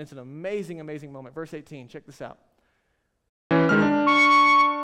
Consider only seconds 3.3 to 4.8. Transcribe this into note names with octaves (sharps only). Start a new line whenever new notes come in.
E3 C#4
D#3 G#3 F6
D4
C#6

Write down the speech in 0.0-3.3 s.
And it's an amazing, amazing moment. Verse 18, check this out.